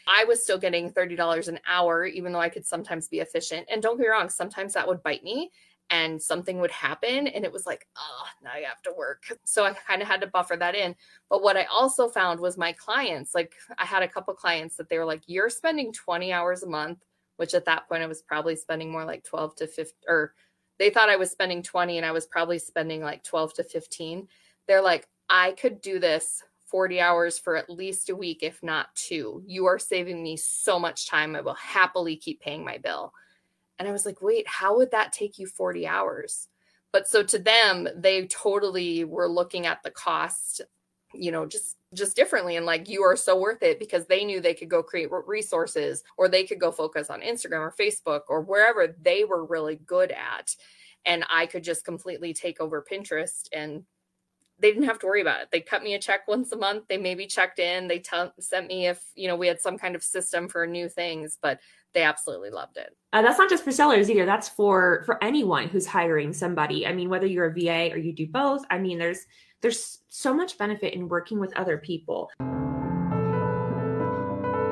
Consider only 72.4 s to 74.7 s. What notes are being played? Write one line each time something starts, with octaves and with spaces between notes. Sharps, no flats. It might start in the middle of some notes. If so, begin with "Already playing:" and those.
Already playing: F1 C3 C4
D2
F3
E1 A4
B4
E1
C3
A4
G2 B4
G2
B4
A4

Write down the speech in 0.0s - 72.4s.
I was still getting $30 an hour even though i could sometimes be efficient. And don't get me wrong sometimes that would bite me and something would happen and it was like oh now you have to work. So i kind of had to buffer that in. But what i also found was my clients like i had a couple clients that they were like you're spending 20 hours a month which at that point i was probably spending more like 12 to 15 or they thought I was spending 20 and I was probably spending like 12 to 15. They're like, I could do this 40 hours for at least a week, if not two. You are saving me so much time. I will happily keep paying my bill. And I was like, wait, how would that take you 40 hours? But so to them, they totally were looking at the cost, you know, just just differently and like you are so worth it because they knew they could go create resources or they could go focus on Instagram or Facebook or wherever they were really good at and I could just completely take over Pinterest and they didn't have to worry about it. They cut me a check once a month. They maybe checked in. They t- sent me if you know we had some kind of system for new things, but they absolutely loved it. Uh, that's not just for sellers either. That's for for anyone who's hiring somebody. I mean, whether you're a VA or you do both. I mean, there's there's so much benefit in working with other people.